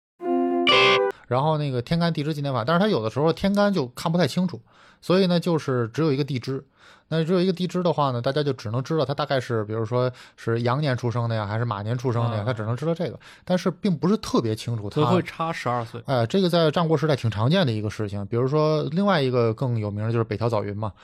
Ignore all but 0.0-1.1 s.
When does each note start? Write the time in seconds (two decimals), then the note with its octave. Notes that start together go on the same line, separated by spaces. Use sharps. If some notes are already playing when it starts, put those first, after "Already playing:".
0.22 C4 F4
0.69 G4 B4 C5 D5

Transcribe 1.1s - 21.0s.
然后那个天干地支纪年法，但是他有的时候天干就看不太清楚，所以呢，就是只有一个地支。那只有一个地支的话呢，大家就只能知道他大概是，比如说是羊年出生的呀，还是马年出生的呀，啊他只能知道这个，但是并不是特别清楚他会差十二岁。哎，这个在战国时代挺常见的一个事情。比如说，另外一个更有名的就是北条早云嘛。